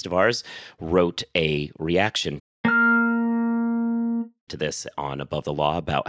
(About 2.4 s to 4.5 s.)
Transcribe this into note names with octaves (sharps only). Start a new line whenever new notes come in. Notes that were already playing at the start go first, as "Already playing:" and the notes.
A#3 F6